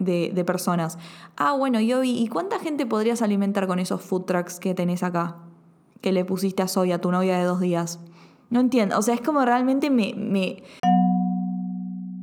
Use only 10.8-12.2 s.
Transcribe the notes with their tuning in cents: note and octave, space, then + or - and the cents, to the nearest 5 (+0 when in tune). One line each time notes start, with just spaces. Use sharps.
F#3 +0 B3 +0 F#5 -35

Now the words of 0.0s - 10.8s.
de- personas. Ah, bueno, y Obi, ¿y cuánta gente podrías alimentar con esos food trucks que tenés acá? Que le pusiste a Zoe, a tu novia de dos días. No entiendo, o sea, es como realmente me, me,